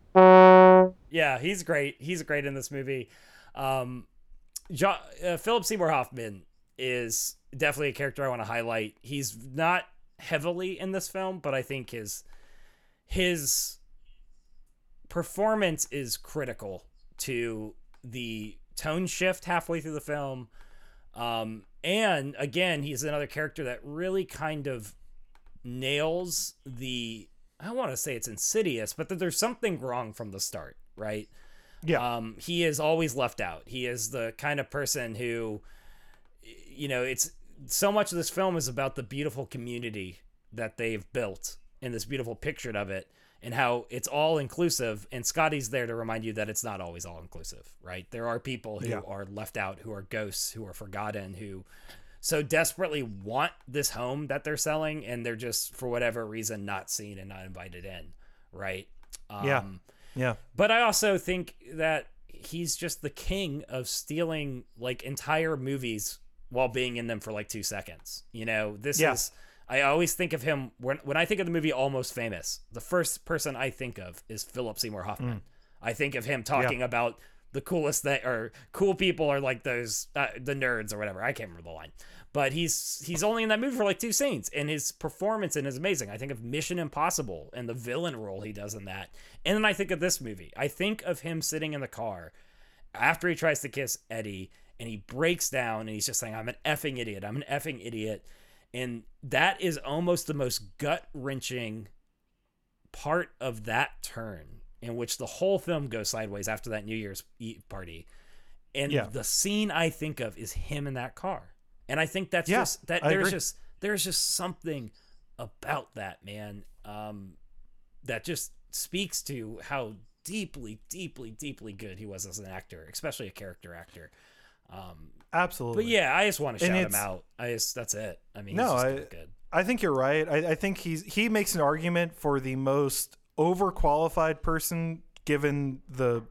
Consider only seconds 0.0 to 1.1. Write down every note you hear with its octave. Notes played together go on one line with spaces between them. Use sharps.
F#3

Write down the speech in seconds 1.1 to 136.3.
Yeah, he's great. He's great in this movie. Um, John, uh, Philip Seymour Hoffman is definitely a character I want to highlight. He's not heavily in this film, but I think his his performance is critical to the tone shift halfway through the film. Um, and again, he's another character that really kind of nails the. I don't want to say it's insidious, but that there's something wrong from the start, right? Yeah. Um, he is always left out. He is the kind of person who, you know, it's so much of this film is about the beautiful community that they've built and this beautiful picture of it and how it's all inclusive. And Scotty's there to remind you that it's not always all inclusive, right? There are people who Yeah. are left out, who are ghosts, who are forgotten, who so desperately want this home that they're selling and they're just for whatever reason not seen and not invited in, right? Um, yeah. Yeah. but I also think that he's just the king of stealing like entire movies while being in them for like two seconds. You know, this Yeah. is. I always think of him when when I think of the movie Almost Famous. The first person I think of is Philip Seymour Hoffman. I think of him talking about the coolest thing or cool people are like those uh, the nerds or whatever. I can't remember the line, but he's he's only in that movie for like two scenes, and his performance in it is amazing. I think of Mission Impossible and the villain role he does in that, and then I think of this movie. I think of him sitting in the car after he tries to kiss Eddie, and he breaks down and he's just saying, "I'm an effing idiot. I'm an effing idiot," and that is almost the most gut wrenching part of that turn in which the whole film goes sideways after that New Year's Eve party. And Yeah. the scene I think of is him in that car. And I think that's Yeah, just that I there's agree. just there's just something about that man um, that just speaks to how deeply, deeply, deeply good he was as an actor, especially a character actor. Absolutely. But yeah, I just want to shout him out. I just that's it. I mean, No, I- good. I think you're right. I, I think he's he makes an argument for the most overqualified person given the